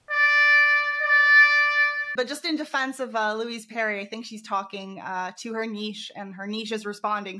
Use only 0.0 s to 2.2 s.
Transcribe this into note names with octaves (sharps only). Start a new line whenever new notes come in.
D5
D5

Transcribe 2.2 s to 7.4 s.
but just in defense of uh, louise perry i think she's talking uh, to her niche and her niche is responding